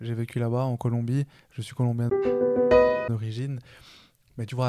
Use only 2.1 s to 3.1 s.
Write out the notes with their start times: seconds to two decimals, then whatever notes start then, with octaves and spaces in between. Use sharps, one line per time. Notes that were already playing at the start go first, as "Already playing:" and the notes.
2.11 G4
2.25 B3
2.41 B3
2.56 B3
2.71 B3 B4 D#5